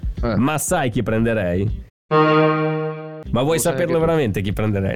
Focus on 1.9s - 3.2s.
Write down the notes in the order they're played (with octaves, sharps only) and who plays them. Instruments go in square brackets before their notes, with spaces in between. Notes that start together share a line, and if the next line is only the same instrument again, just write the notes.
[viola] D#3